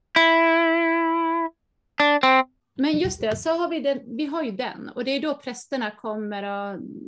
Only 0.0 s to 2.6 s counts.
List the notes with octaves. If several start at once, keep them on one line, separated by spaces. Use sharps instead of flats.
E4
D4
C4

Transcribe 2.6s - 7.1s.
Men just det, så har vi, den, vi har ju den och det är då prästerna kommer och,